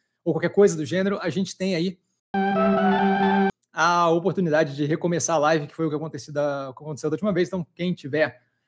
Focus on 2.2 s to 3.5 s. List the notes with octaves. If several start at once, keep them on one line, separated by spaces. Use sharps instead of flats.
G3 G5
G3 E5
G3 F#5
A5
G3 G5
G3 A5
G5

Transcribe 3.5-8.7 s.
a oportunidade de recomeçar a live, que foi o que aconteceu da, aconteceu da última vez. Então, quem tiver